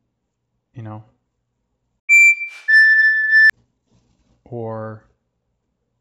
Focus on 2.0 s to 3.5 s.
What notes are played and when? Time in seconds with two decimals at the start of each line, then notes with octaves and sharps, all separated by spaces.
2.09 D7
2.68 A6
2.97 A6
3.27 A6